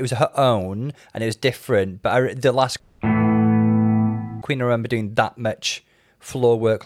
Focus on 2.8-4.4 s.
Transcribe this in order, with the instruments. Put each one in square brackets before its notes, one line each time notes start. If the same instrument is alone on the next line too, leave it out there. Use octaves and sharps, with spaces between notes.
[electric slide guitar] A2 E3 B3